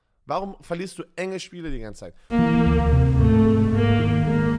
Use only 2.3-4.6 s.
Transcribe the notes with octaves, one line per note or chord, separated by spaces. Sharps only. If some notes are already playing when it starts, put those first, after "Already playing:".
Already playing: A#3
E3
D2
C3
G#2 A3
G#3
G#2 A#3
D#3
G#3 A#3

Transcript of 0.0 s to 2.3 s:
Warum verlierst du enge Spiele die ganze Zeit?